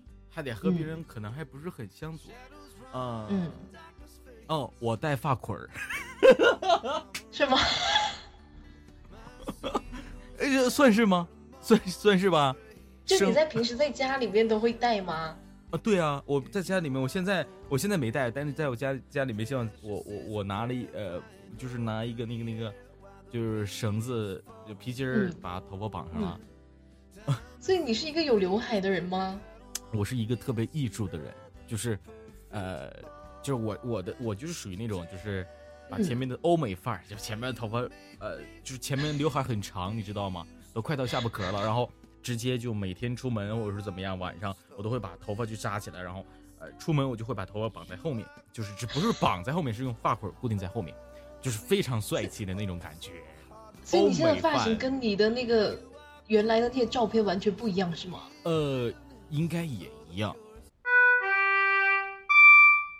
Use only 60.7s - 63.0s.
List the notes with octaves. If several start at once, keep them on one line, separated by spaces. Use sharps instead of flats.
B4
G4
D6